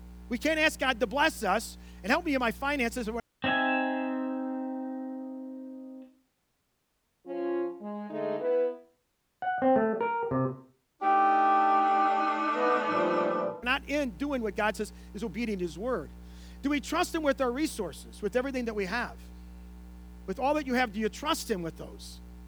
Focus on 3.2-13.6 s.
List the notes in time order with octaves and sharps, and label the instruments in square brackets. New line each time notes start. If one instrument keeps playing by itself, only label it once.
[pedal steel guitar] C4 D#4 E5 G#5
[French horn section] F3 C#4 F4
G#3
D3 G#3 A3 D#4
B3 E4 B4
[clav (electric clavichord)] F#5
C4
A3
A#4
C3
[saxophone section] A3 D4 D#4 [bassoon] G4
[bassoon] E3 [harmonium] B3 B4 D#5
[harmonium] A#2 F3 G3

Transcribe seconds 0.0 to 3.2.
We can't ask God to bless us and help me in my finances if we're